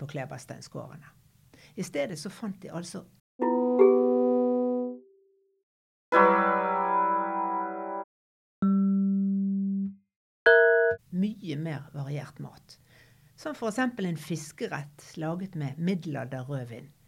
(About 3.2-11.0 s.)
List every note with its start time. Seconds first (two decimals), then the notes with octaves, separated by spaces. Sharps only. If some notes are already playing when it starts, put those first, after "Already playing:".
3.42 B3 E4 F4
3.79 G4 G#4
6.12 F#3 G3 E4 B4
8.62 G3
10.46 A#4 E5 F#6 G#6